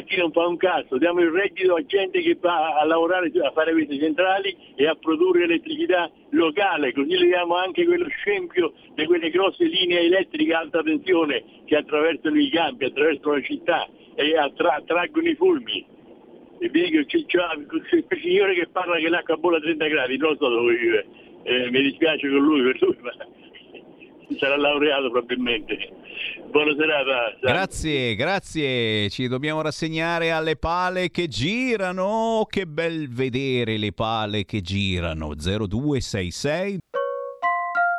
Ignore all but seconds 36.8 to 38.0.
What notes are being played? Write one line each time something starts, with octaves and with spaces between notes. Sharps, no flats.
B4 C#5 C#6
F5 C6 B6
F5 F6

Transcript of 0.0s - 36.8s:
chi non fa un cazzo, diamo il reddito a gente che va a lavorare, a fare queste centrali e a produrre elettricità locale, così leviamo anche quello scempio di quelle grosse linee elettriche a alta tensione che attraversano i campi, attraversano la città e attra- attraggono i fulmini. E vi dico, c'è, c'è quel signore che parla che l'acqua bolla a 30 gradi, non so dove vive, eh, mi dispiace con lui per lui, ma sarà laureato probabilmente. Buona serata. Grazie, grazie. Ci dobbiamo rassegnare alle pale che girano. Che bel vedere le pale che girano. 0266